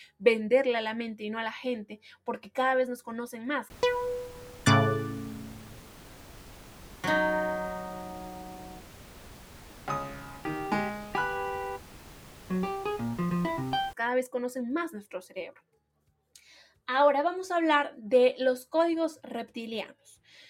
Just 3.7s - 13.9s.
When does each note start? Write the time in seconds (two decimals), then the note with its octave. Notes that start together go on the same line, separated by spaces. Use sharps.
3.83 B4
4.66 A2 C#3 D6 F#6 A6
7.04 F#3 D#4
9.88 C#2 D#6
10.45 D#3 G4
10.72 G#3
11.15 G4 B4 G#5 B5 F#6
12.50 F#3
12.63 G4
12.85 G#4
12.99 A#2
13.19 F3
13.31 F3
13.45 E4
13.58 C3
13.73 G5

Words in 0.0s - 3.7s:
venderle a la mente y no a la gente, porque cada vez nos conocen más,